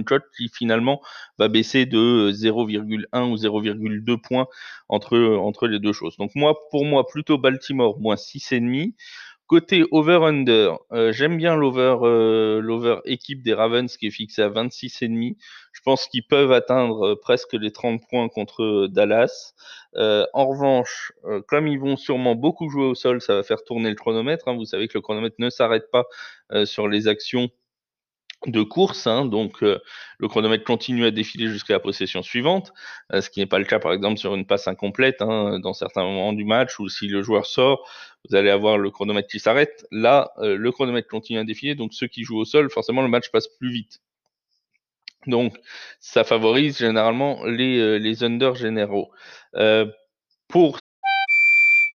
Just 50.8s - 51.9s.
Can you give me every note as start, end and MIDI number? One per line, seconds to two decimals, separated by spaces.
51.04 51.24 79
51.28 51.84 98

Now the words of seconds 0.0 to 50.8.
cote qui finalement va baisser de 0,1 ou 0,2 points entre, entre les deux choses. Donc moi, pour moi, plutôt Baltimore moins 6,5. Côté over-under, euh, j'aime bien l'over euh, l'over équipe des Ravens qui est fixé à 26,5. Je pense qu'ils peuvent atteindre euh, presque les 30 points contre Dallas. en revanche, comme ils vont sûrement beaucoup jouer au sol, ça va faire tourner le chronomètre. Hein. Vous savez que le chronomètre ne s'arrête pas sur les actions de course, hein, donc euh, le chronomètre continue à défiler jusqu'à la possession suivante, euh, ce qui n'est pas le cas par exemple sur une passe incomplète hein, dans certains moments du match ou si le joueur sort, vous allez avoir le chronomètre qui s'arrête. Là, euh, le chronomètre continue à défiler, donc ceux qui jouent au sol, forcément le match passe plus vite. Donc ça favorise généralement les, les under généraux. Pour